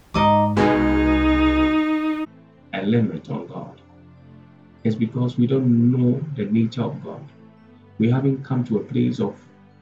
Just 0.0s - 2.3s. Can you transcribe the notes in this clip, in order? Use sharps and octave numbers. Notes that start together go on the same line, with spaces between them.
G#2 D#4 D#5 D6
C2 B2 G#3 D#4 G#5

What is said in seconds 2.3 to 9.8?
a limit on God? is because we don't know the nature of God. We haven't come to a place of,